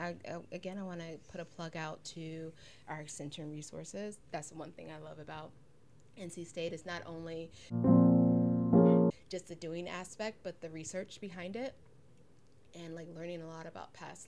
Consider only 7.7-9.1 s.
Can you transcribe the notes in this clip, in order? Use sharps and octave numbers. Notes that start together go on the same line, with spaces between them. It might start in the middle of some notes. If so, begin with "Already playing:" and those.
Already playing: A#2 F3
A#2 F3 C4
F3 A#3 C#4 G#4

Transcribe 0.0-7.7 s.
I, I again, I want to put a plug out to our extension resources. That's one thing I love about NC State is not only